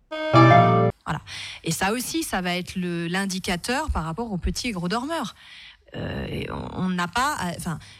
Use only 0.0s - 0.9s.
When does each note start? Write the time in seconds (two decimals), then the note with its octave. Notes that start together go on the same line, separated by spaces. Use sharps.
0.12 D#4
0.34 B2 G3 E4 D5 G#5
0.50 A#2 F3 A4 F5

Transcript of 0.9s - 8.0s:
Voilà. Et ça aussi, ça va être l'indicateur par rapport aux petits et gros dormeurs. Euh, et on n'a pas, à- enfin,